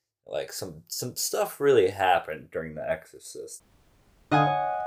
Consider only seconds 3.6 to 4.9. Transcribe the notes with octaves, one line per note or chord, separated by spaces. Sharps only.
D3 D#5 F5 F#5 G#5 D#6
C#5